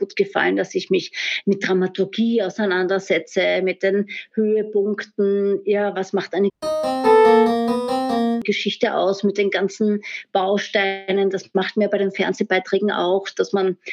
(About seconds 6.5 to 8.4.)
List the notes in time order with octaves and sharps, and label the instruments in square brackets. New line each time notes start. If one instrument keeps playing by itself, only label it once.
[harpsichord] D#4
C4
[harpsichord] B3 [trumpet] A4
[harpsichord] A#3
A#3
B3
C4
A#3